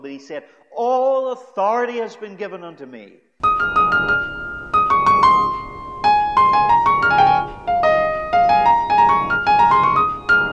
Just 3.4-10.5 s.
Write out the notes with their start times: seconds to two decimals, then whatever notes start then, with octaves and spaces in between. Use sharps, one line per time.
3.43 D#6
3.60 F6
3.76 D#6
3.92 F6
4.08 F6
4.74 D#6
4.90 C#6
5.06 C#6
5.23 C6
6.04 G#5
6.37 C6
6.53 G#5
6.69 A#5
6.86 C#6
7.02 F6
7.10 G#5
7.18 G5
7.27 G#5
7.67 F5
7.83 D#5
8.33 F5
8.49 G#5
8.66 A#5
8.90 G#5
8.98 A#5
9.09 C#6
9.30 F6
9.47 G#5
9.59 A#5
9.71 C6
9.83 C#6
9.96 D#6
10.29 F6